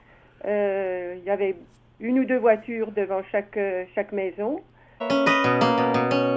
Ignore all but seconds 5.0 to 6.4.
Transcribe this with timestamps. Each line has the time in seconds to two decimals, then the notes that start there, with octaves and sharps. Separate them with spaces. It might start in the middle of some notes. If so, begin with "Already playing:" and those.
Already playing: A#3 B4 C#5 E5
5.10 C#4
5.26 C#4 B4 D#5
5.44 B2
5.61 A#3
5.78 B2
5.94 B2
6.11 C#4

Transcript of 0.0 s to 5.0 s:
Il y avait une ou deux voitures devant chaque, chaque maison.